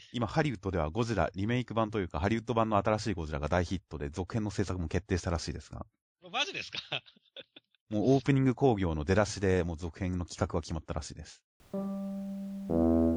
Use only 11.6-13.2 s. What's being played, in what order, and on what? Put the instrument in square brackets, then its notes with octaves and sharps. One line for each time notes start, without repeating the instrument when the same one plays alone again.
[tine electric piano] G3
[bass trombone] E2